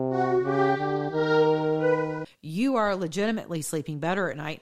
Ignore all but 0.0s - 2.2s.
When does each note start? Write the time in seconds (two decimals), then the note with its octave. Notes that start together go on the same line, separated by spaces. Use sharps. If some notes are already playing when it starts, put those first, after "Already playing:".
Already playing: C3
0.09 F#4
0.42 C#3 G4
0.77 D3
1.11 D#3 A#4
1.77 B4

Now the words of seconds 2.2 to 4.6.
you are legitimately sleeping better at night.